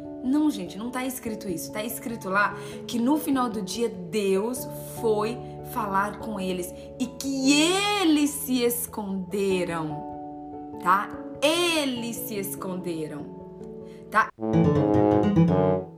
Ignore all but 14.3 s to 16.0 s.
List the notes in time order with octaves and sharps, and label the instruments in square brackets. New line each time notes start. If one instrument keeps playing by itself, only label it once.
[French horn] A2
[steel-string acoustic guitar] E3
D3
[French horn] G#2 [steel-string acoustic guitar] C#3
[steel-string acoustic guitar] B2
B2
G#3
E3
[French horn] F#2 [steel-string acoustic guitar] D3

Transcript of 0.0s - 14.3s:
Não, gente, não está escrito isso. Está escrito lá que no final do dia Deus foi falar com eles e que eles se esconderam, tá? Eles se esconderam, tá?